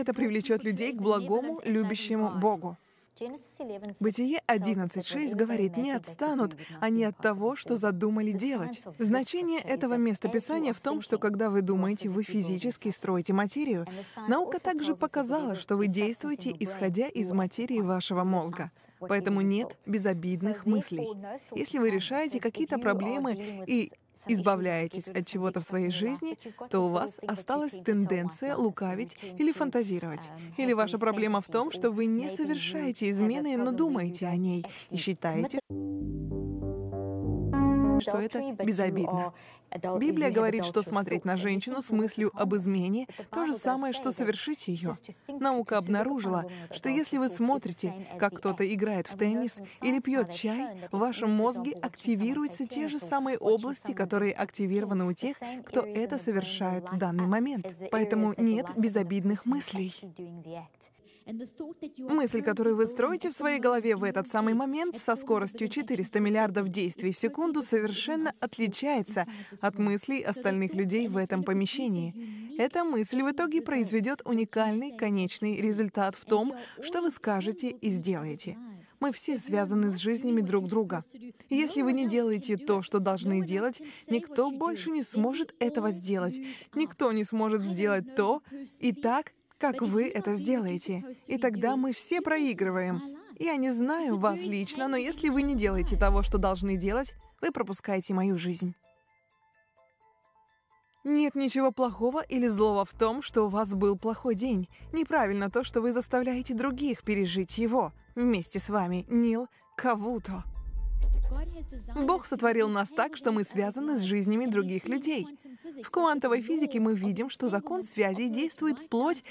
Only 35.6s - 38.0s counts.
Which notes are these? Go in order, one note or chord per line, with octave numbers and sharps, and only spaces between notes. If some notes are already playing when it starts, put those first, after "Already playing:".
G2
G#1
G2
G2
G2
G#1
C#4
G#3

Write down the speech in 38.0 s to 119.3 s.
что это безобидно. Библия говорит, что смотреть на женщину с мыслью об измене— то же самое, что совершить ее. Наука обнаружила, что если вы смотрите, как кто-то играет в теннис или пьет чай, в вашем мозге активируются те же самые области, которые активированы у тех, кто это совершает в данный момент. Поэтому нет безобидных мыслей. Мысль, которую вы строите в своей голове в этот самый момент со скоростью 400 миллиардов действий в секунду, совершенно отличается от мыслей остальных людей в этом помещении. Эта мысль в итоге произведет уникальный конечный результат в том, что вы скажете и сделаете. Мы все связаны с жизнями друг друга. И если вы не делаете то, что должны делать, никто больше не сможет этого сделать. Никто не сможет сделать то и так, как вы это сделаете. И тогда мы все проигрываем. Я не знаю вас лично, но если вы не делаете того, что должны делать, вы пропускаете мою жизнь. Нет ничего плохого или злого в том, что у вас был плохой день. Неправильно то, что вы заставляете других пережить его вместе с вами. Нил Кавуто. Бог сотворил нас так, что мы связаны с жизнями других людей. В квантовой физике мы видим, что закон связи действует вплоть